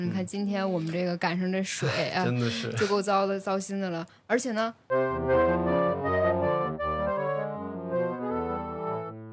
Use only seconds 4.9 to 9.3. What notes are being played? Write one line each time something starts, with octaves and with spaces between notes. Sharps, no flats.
C3 C5
E2
E2 C5
F3
C#3 D5
F#2
F#2 D#5
F3
D3 D5
D#2
D#2 D5
G3
C5
D3 C#5
G#3
F#2
F3
B2 C5
B3
G#4
E2 A4
G3
E3
A2
A2